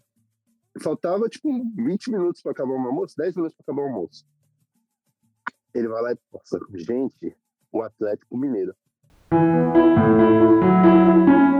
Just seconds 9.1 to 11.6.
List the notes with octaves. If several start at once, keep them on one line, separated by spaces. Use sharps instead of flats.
E3
B3
E4
A2
E4
E4
F#3
E4
E4
C#4